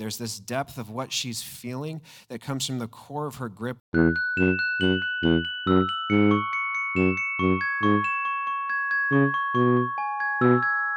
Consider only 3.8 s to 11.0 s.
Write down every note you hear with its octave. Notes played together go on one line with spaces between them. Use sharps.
E2 F#6
F#6
F#2 E7
F#6
F#2 F#7
F#6
E2 F#7
F#7
F#2 E6
F#7
G#2 C#7
C#6
C#7
C#7
F#2 E7
C#7
F#2 C#6
G#6
G#2 C#6
E7
C#6
C#6
G#6
G#6
C#3 C#6
C#6
B2 C#6
C#6
G#5
G#6
B2 E6
G#6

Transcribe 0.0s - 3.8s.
There's this depth of what she's feeling that comes from the core of her grip